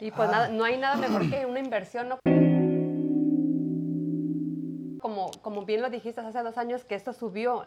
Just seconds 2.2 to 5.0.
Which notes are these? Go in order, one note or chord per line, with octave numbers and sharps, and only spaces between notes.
E3 C4 D4 D#4 F#4